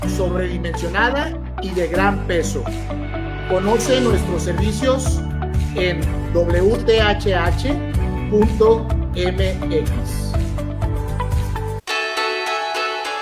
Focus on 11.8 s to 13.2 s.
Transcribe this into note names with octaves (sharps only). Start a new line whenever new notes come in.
F#4 A4 E5 G#5
F#4 A4 E5 G#5
F#4 A4 E5 G#5
F#4 A4 E5 G#5
C#4 G#4 D5